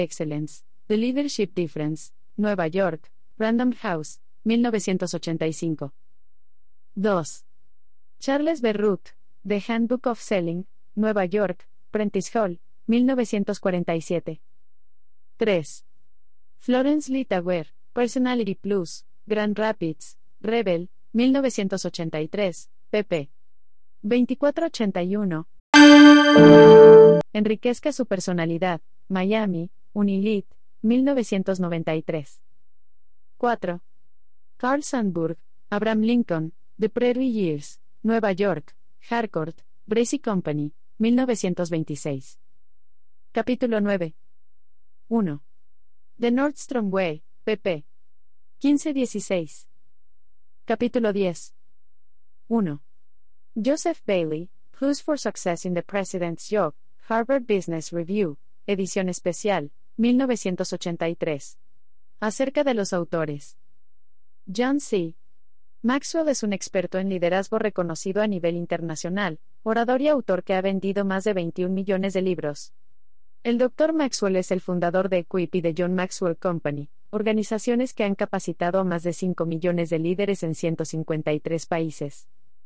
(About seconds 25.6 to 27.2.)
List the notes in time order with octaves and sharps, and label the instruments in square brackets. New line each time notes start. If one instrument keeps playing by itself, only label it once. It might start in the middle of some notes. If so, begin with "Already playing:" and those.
[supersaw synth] D4 G6
[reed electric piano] E3 A3 D5 [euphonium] A4